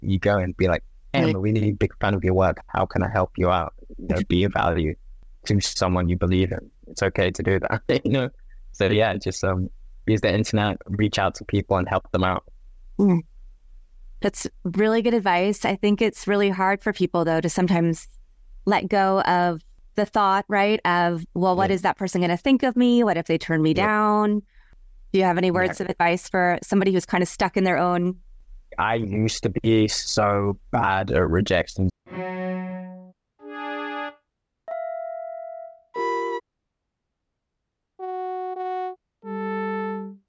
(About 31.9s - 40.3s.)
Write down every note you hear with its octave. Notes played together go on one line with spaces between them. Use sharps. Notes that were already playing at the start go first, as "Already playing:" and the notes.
F#3
D4 G#4
E5 F5
F4 G4 A#4 B5
F#4
F#4
G3 A4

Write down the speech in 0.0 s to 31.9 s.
ego and be like, hey, I'm a really big fan of your work. How can I help you out? You know, be of value to someone you believe in. It's okay to do that. you know. So yeah, just um, use the internet, reach out to people and help them out. Mm. That's really good advice. I think it's really hard for people though to sometimes let go of the thought, right? Of, well, what yeah. is that person going to think of me? What if they turn me yeah. down? Do you have any words yeah. of advice for somebody who's kind of stuck in their own? I used to be so bad at rejection,